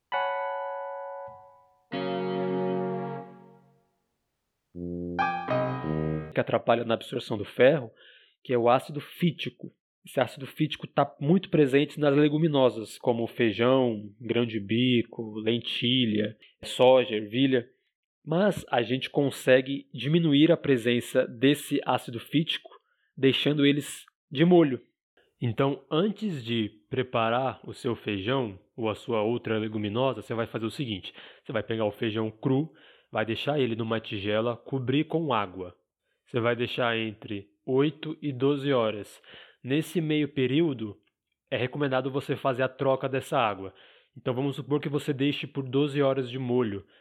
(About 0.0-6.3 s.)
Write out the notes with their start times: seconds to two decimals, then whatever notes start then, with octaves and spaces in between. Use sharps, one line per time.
0.12 C#5 F#5 G#5 A5 B5
1.93 C#3 F#3 A#3 C#4
4.75 F2
5.19 G5 G#5 D6
5.48 B1 C3 D#5
5.83 D#2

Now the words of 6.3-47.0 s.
que atrapalha na absorção do ferro, que é o ácido fítico. Esse ácido fítico está muito presente nas leguminosas, como feijão, grão de bico, lentilha, soja, ervilha. Mas a gente consegue diminuir a presença desse ácido fítico deixando eles de molho. Então, antes de preparar o seu feijão ou a sua outra leguminosa, você vai fazer o seguinte: você vai pegar o feijão cru, vai deixar ele numa tigela, cobrir com água. Você vai deixar entre 8 e 12 horas. Nesse meio período, é recomendado você fazer a troca dessa água. Então vamos supor que você deixe por 12 horas de molho.